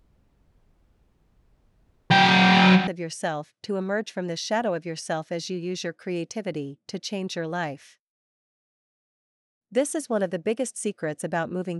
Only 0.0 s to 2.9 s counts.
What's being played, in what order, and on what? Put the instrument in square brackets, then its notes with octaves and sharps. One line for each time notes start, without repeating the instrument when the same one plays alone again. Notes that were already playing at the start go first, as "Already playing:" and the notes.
[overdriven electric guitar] F#3 G5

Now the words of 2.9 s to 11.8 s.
of yourself to emerge from the shadow of yourself as you use your creativity to change your life. This is one of the biggest secrets about moving